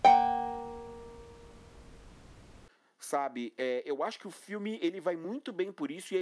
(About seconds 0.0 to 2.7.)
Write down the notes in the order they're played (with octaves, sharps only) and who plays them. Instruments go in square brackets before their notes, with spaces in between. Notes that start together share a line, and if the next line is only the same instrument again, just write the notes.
[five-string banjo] A#3 F#5 G5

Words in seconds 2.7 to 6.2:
Sabe, é, eu acho que o filme ele vai muito bem por isso e a